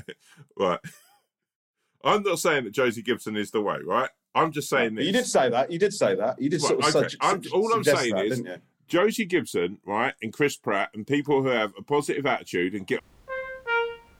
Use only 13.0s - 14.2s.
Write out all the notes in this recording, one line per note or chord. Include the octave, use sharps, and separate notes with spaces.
C5
A#4